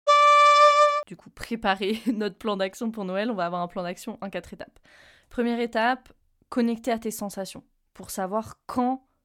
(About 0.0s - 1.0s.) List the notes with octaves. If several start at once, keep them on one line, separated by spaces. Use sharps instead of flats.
D5